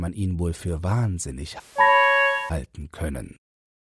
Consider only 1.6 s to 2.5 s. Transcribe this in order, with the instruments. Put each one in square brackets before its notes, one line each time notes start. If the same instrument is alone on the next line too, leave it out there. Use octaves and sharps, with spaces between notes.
[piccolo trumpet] C#5 [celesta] A5 B5 A#6